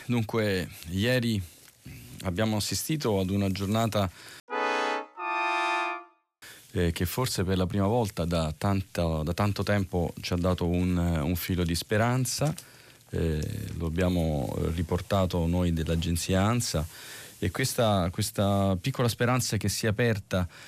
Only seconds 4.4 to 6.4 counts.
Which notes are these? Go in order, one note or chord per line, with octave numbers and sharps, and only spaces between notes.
B3 C#4 D#4 G#4 A4 B4
E4 F4 G5 A5 D6 D#6